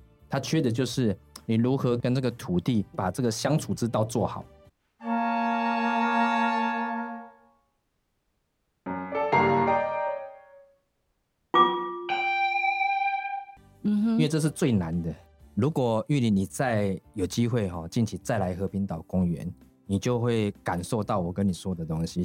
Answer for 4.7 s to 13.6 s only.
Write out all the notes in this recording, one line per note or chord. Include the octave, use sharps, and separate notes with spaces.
A#3 C#5 G#5 A5
F#2
A4 D5
F#1 G2 G3 A#3 A#5 C7
D5 D#5 G5 A#5
C#5
F4 D6
G5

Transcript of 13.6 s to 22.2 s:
嗯哼，因为这是最难的。如果玉林你再有机会哈，近期再来和平岛公园，你就会感受到我跟你说的东西。